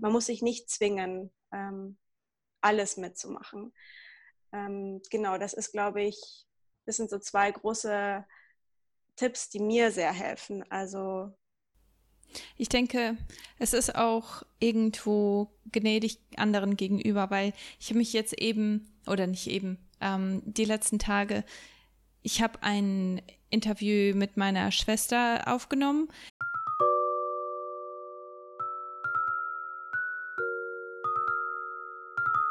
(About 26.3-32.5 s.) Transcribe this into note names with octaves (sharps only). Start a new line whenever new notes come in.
F6
E6
D#6
F#4 B4 D5 D6
E6
F6
E6
F6
F#6
F#4 A#4 C#5 F6
D#6
E6
F6
F6
E6
D#6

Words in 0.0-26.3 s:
Man muss sich nicht zwingen, ähm, alles mitzumachen. Ähm, genau, das ist, glaube ich, das sind so zwei große Tipps, die mir sehr helfen. Also ich denke, es ist auch irgendwo gnädig anderen gegenüber, weil ich habe mich jetzt eben, oder nicht eben, ähm, die letzten Tage, ich habe ein Interview mit meiner Schwester aufgenommen.